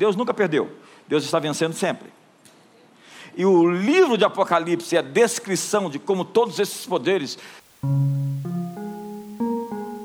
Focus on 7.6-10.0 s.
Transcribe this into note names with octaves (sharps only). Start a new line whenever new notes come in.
C#3
F3
G#3
A#3
G#3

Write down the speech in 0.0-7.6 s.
Deus nunca perdeu, Deus está vencendo sempre. E o livro de Apocalipse é a descrição de como todos esses poderes